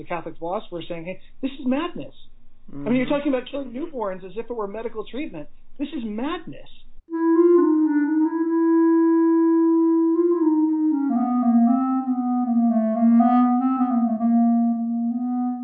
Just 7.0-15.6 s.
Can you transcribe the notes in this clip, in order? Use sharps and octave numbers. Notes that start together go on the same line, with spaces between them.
E4
F4
D4
D#4
D4
D#4
D#4
E4
E4
F4
E4
D#4
D#4
C#4
A#3
B3
A#3
C4
C4
B3
A#3
A3
A#3
B3
C4
B3
A#3
A3
A#3
A#3
B3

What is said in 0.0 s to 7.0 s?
Catholic philosopher, saying, "Hey, this is madness. Mm-hmm. I mean, you're talking about killing newborns as if it were medical treatment. This is madness."